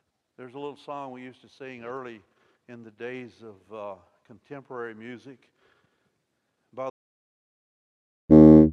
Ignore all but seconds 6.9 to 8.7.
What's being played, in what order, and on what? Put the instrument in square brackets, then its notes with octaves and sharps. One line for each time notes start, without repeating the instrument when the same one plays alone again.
[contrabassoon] D#2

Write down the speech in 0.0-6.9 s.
There's a little song we used to sing early in the days of uh, contemporary music. By